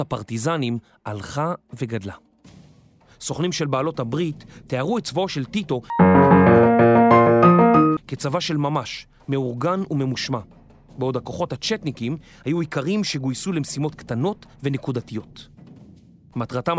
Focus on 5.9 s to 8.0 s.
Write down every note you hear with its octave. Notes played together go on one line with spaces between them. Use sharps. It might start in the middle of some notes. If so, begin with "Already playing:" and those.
Already playing: A#5
F#2
C#3
F#2
A#2
A#3
A#2
A#3
A#2 C6
A#2
F3 D#6
A#3
D#3 D#6